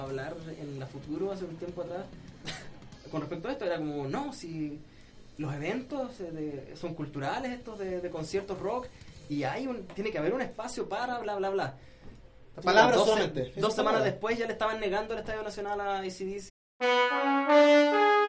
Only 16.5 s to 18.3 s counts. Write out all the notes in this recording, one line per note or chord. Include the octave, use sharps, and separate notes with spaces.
B3
C#4
D4
G#4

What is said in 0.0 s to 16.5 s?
hablar en la Futuro hace un tiempo atrás con respecto a esto. Era como, no, si los eventos eh, de- son culturales, estos de, de conciertos rock, y hay un, tiene que haber un espacio para bla, bla, bla. Palabras Dos- solamente. Dos semanas después ya le estaban negando el Estadio Nacional a ACDC